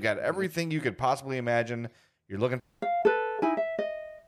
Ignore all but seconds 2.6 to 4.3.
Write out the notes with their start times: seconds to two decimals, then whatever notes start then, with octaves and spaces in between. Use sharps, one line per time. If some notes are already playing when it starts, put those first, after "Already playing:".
2.82 F5
3.05 A4 B4
3.42 D#4 E4 G#5
3.57 E5
3.79 D#5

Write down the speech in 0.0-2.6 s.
got mm-hmm. everything you could possibly imagine. You're looking